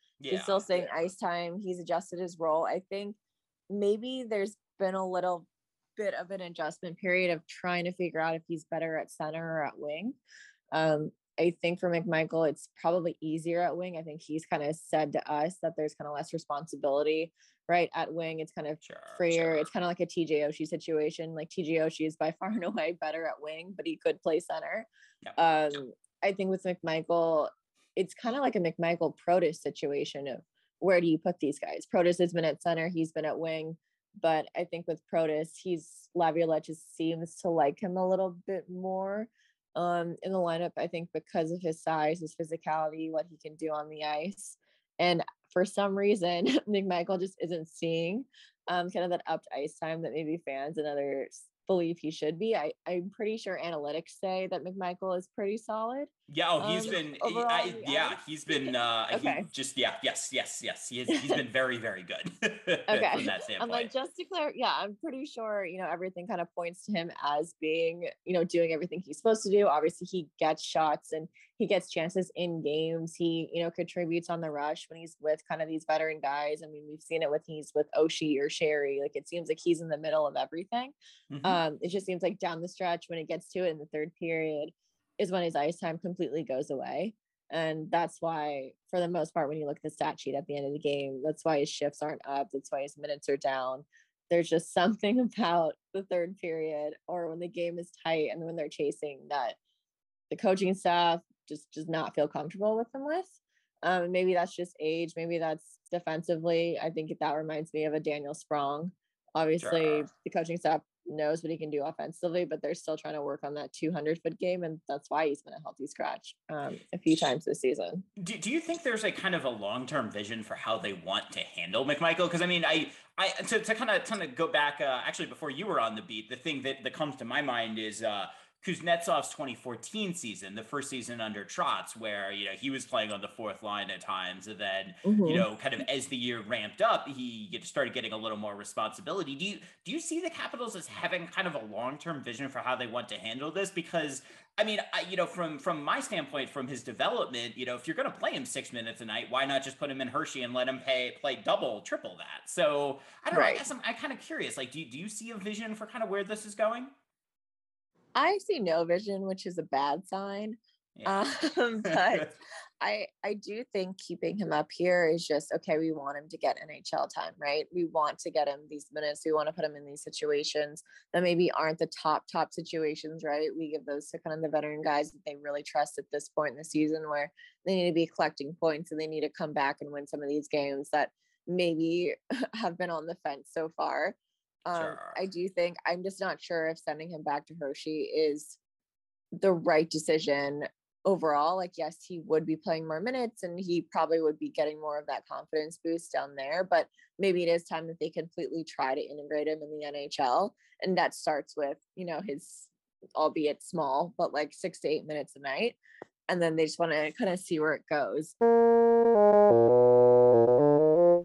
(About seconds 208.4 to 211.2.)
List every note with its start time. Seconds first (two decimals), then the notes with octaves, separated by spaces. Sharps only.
208.41 A#3
209.04 A#3
209.15 G#3
209.33 G#3
209.51 A#2
209.68 B2
210.33 A#2
210.47 B2
210.59 D3
210.78 D#3
210.96 F3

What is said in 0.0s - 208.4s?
Yeah, He's still saying yeah. ice time. He's adjusted his role. I think maybe there's been a little bit of an adjustment period of trying to figure out if he's better at center or at wing. Um, I think for McMichael, it's probably easier at wing. I think he's kind of said to us that there's kind of less responsibility, right? At wing, it's kind of sure, freer. Sure. It's kind of like a TJ Oshie situation. Like TJ Oshie is by far and away better at wing, but he could play center. Yep. Um, I think with McMichael, it's kind of like a McMichael Protas situation of where do you put these guys? Protas has been at center, he's been at wing. But I think with Protas, he's Laviolette just seems to like him a little bit more um, in the lineup. I think because of his size, his physicality, what he can do on the ice. And for some reason, McMichael just isn't seeing um, kind of that upped ice time that maybe fans and others believe he should be. I, I'm pretty sure analytics say that McMichael is pretty solid. Yeah, oh, he's um, been overall, I, yeah, he's been uh okay. he just yeah, yes, yes, yes. He is he's been very, very good. okay. From that standpoint. I'm like just to clear, yeah, I'm pretty sure, you know, everything kind of points to him as being, you know, doing everything he's supposed to do. Obviously, he gets shots and he gets chances in games. He, you know, contributes on the rush when he's with kind of these veteran guys. I mean, we've seen it with he's with Oshie or Sheary. Like it seems like he's in the middle of everything. Mm-hmm. Um, it just seems like down the stretch when it gets to it in the third period is when his ice time completely goes away. And that's why, for the most part, when you look at the stat sheet at the end of the game, that's why his shifts aren't up. That's why his minutes are down. There's just something about the third period or when the game is tight and when they're chasing that the coaching staff just does not feel comfortable with them with. Um, maybe that's just age. Maybe that's defensively. I think that reminds me of a Daniel Sprong. Obviously, sure. the coaching staff knows what he can do offensively, but they're still trying to work on that 200 foot game. And that's why he's been a healthy scratch um, a few times this season. Do, do you think there's a kind of a long term vision for how they want to handle McMichael? Because I mean, I, I, to, to kind of, kind of go back, uh, actually, before you were on the beat, the thing that, that comes to my mind is, uh, Kuznetsov's 2014 season, the first season under Trotz, where you know he was playing on the fourth line at times, and then mm-hmm. you know, kind of as the year ramped up, he started getting a little more responsibility. Do you do you see the Capitals as having kind of a long term vision for how they want to handle this? Because I mean, I, you know, from from my standpoint, from his development, you know, if you're going to play him six minutes a night, why not just put him in Hershey and let him pay play double, triple that? So I don't right. know. I guess I'm, I'm kind of curious. Like, do you, do you see a vision for kind of where this is going? I see no vision, which is a bad sign. Yeah. Um, but I I do think keeping him up here is just okay. We want him to get NHL time, right? We want to get him these minutes. We want to put him in these situations that maybe aren't the top top situations, right? We give those to kind of the veteran guys that they really trust at this point in the season, where they need to be collecting points and they need to come back and win some of these games that maybe have been on the fence so far. Um, sure. I do think I'm just not sure if sending him back to Hershey is the right decision overall. Like, yes, he would be playing more minutes and he probably would be getting more of that confidence boost down there. But maybe it is time that they completely try to integrate him in the NHL. And that starts with, you know, his, albeit small, but like six to eight minutes a night. And then they just want to kind of see where it goes.